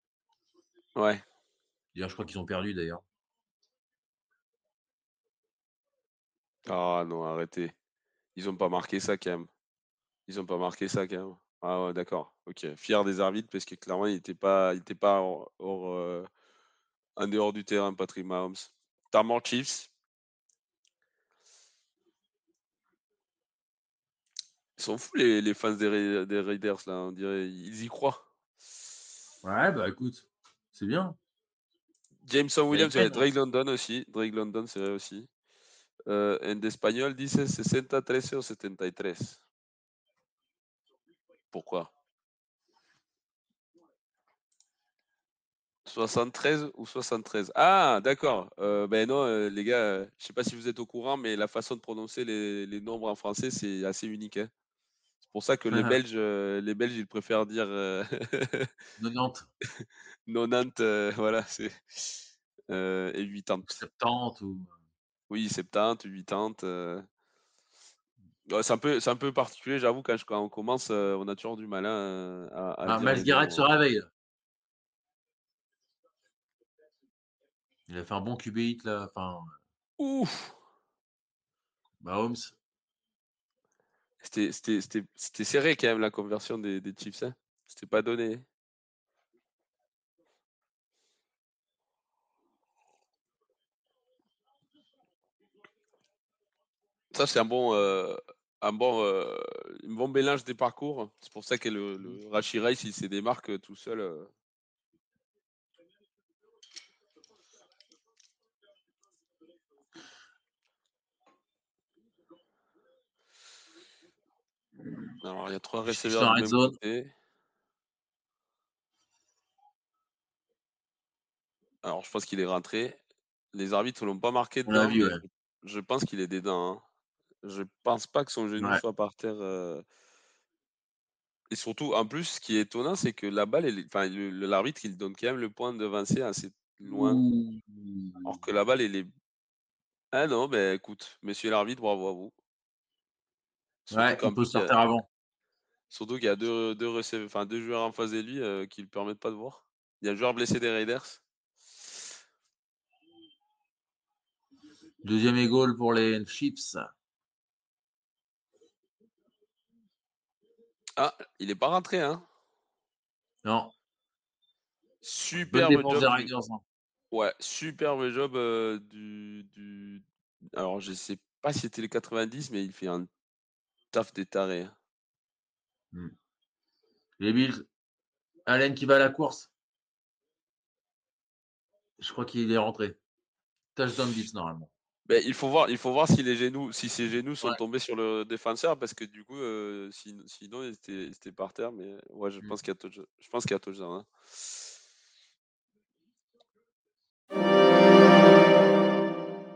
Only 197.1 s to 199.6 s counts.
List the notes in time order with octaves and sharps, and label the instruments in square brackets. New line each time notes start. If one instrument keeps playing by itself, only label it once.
[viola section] E3 F3 G3 C4 D#4 D5